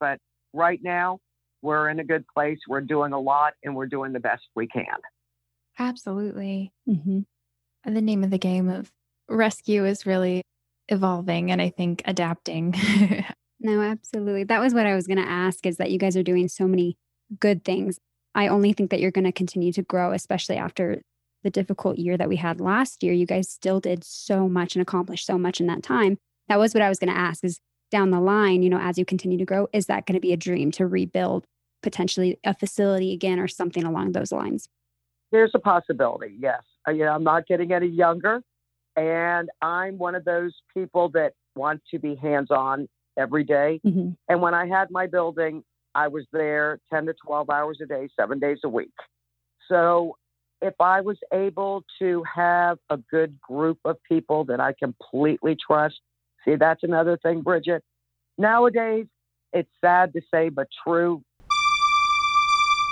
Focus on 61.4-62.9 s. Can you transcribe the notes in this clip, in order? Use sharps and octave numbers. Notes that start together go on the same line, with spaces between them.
D6
D6